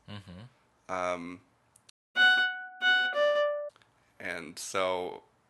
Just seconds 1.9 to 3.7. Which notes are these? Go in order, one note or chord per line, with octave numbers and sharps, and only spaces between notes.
F#5
F#5
D5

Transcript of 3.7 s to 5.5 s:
and so